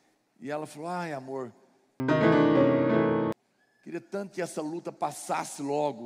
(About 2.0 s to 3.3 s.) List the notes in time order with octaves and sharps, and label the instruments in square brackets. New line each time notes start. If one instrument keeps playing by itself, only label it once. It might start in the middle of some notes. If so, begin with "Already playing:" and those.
Already playing: [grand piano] C3
D#3 D#4
E3 A3
D4
C3 C#4
E3 A3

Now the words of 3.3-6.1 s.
Queria tanto que essa luta passasse logo.